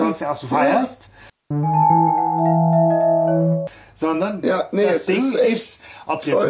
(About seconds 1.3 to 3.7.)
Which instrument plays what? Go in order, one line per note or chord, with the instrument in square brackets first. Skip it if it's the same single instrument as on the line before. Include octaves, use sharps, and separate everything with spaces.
[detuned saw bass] D3
[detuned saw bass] D#3 [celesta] G#5
[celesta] A5
G#5
[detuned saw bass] E3 [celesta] G5
[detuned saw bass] D#3 [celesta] G5
[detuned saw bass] E3 [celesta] F#5
[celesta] E5
F5
E5
D#5
E5
C#5